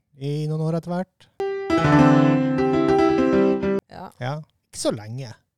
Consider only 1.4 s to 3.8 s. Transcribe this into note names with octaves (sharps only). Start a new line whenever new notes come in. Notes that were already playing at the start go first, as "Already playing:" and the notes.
Already playing: G4
E4
E3
D3
D4
C4
G4
E4
G4
E4
E4
C4
G3
G3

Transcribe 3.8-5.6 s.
Ja, Ja, Ikke så lenge.